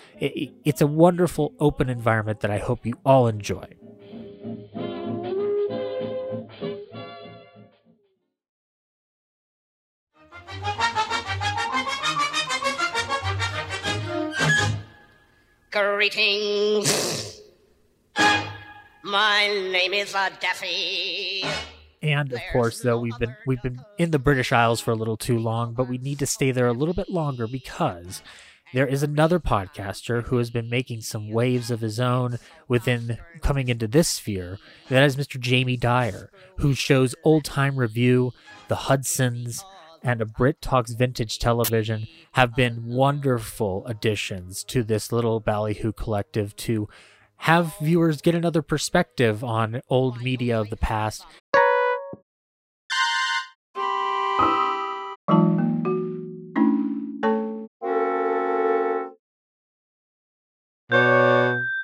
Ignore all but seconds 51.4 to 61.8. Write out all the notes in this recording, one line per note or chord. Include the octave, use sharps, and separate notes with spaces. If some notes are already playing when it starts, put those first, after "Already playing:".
B4 C#5 A#5
A#5 C6 F#6 G6 A6
G4 B5 C6
D#6 E6
E3 F#3 G#3 D#4 F4 A5
A#3
F#4
A3 C#4 D4 E4
A3 A4 C#5 A5 C#6
A#3 C4 C#4 F#4 A4
B2 C#5 D5 G6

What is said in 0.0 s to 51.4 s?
It, it's a wonderful, open environment that I hope you all enjoy. Greetings. My name is Daffy. And of course, though we've been we've been in the British Isles for a little too long, but we need to stay there a little bit longer because there is another podcaster who has been making some waves of his own within coming into this sphere. That is Mr. Jamie Dyer, who shows Old Time Review, The Hudsons, and a Brit Talks Vintage Television have been wonderful additions to this little ballyhoo collective to have viewers get another perspective on old media of the past,